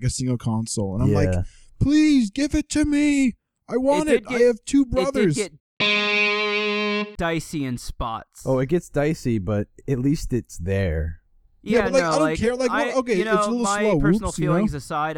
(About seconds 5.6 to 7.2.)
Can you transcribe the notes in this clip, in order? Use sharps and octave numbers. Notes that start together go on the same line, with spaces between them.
G#3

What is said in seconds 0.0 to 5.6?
a single console. And I'm yeah. like, "Please give it to me. I want did it. get- I have two brothers. It did brothers." get